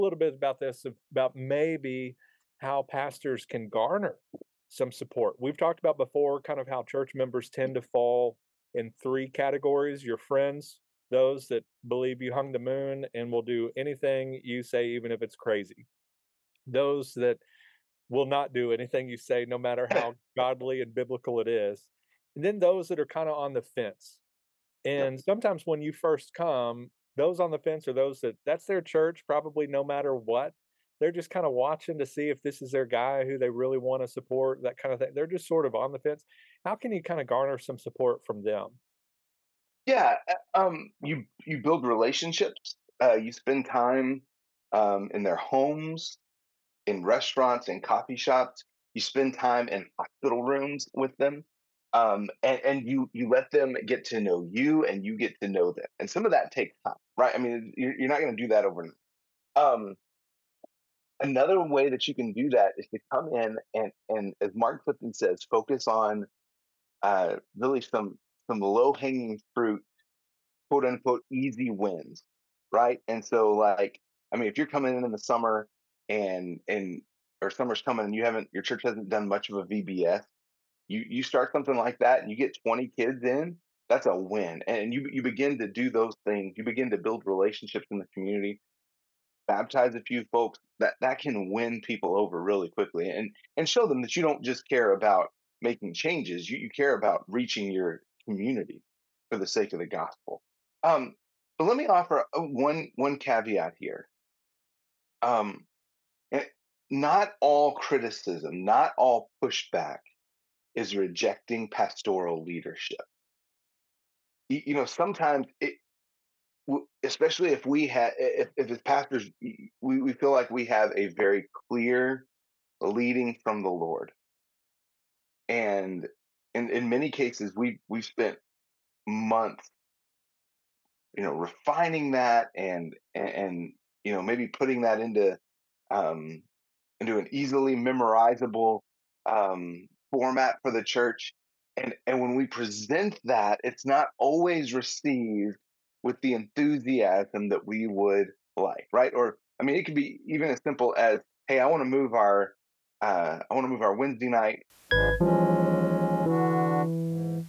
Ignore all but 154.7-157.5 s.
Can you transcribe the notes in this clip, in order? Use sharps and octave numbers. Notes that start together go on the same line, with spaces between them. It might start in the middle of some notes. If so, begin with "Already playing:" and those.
G#1 F3 G#3 D4 B4 G#6
D#2 E3 F3 G3 G#3 C#4
D3 E3 D4 F#4
G#2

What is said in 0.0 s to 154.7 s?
little bit about this, about maybe how pastors can garner some support. We've talked about before, kind of how church members tend to fall in three categories: your friends, those that believe you hung the moon and will do anything you say, even if it's crazy; those that will not do anything you say, no matter how godly and biblical it is; and then those that are kind of on the fence. And sometimes when you first come, those on the fence are those that that's their church, probably no matter what. They're just kind of watching to see if this is their guy who they really want to support, that kind of thing. They're just sort of on the fence. How can you kind of garner some support from them? Yeah, uh, um, you you build relationships. Uh, you spend time um, in their homes, in restaurants, in coffee shops. You spend time in hospital rooms with them, um, and, and you you let them get to know you, and you get to know them. And some of that takes time, right? I mean, you're, you're not going to do that overnight. Um, another way that you can do that is to come in and and as Mark Clifton says, focus on uh, really some some low hanging fruit, quote unquote, easy wins, right? And so, like, I mean, if you're coming in in the summer and and or summer's coming and you haven't your church hasn't done much of a VBS, you you start something like that and you get 20 kids in, that's a win. And you you begin to do those things. You begin to build relationships in the community, baptize a few folks. That that can win people over really quickly and and show them that you don't just care about making changes. You, you care about reaching your community for the sake of the gospel. Um, but let me offer one one caveat here. Um, not all criticism, not all pushback is rejecting pastoral leadership. You, you know, sometimes it, especially if we have, if, if as pastors, we, we feel like we have a very clear leading from the Lord and in in many cases we we've spent months you know refining that and and, you know maybe putting that into um into an easily memorizable um format for the church. And and when we present that it's not always received with the enthusiasm that we would like right? Or i mean it could be even as simple as hey i want to move our uh, I want to move our Wednesday night